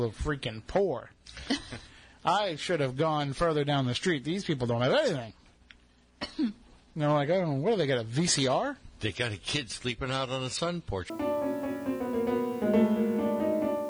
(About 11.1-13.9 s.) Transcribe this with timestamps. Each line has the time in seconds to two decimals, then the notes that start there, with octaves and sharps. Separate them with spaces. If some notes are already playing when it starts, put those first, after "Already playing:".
Already playing: E4
11.19 D4
11.42 C#4
11.63 C#4
11.86 C4
12.00 B3
12.13 A#3
12.27 B3
12.62 G#3
12.73 A3
12.96 A#3
13.19 D4
13.40 D#4
13.62 D4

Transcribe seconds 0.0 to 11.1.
are freaking poor. I should have gone further down the street. These people don't have anything. You know, like, I don't know, what do they got, a VCR? They got a kid sleeping out on a sun porch,